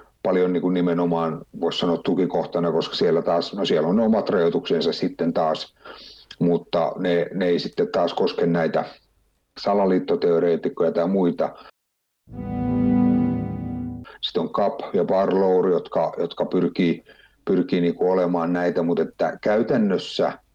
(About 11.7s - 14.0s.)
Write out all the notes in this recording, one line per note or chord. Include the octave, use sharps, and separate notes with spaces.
A1 D#2 G3 B3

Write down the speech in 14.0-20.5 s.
Sitten on CAP ja Barlow, jotka, jotka pyrkii, pyrkii niin kuin olemaan näitä, mutta että käytännössä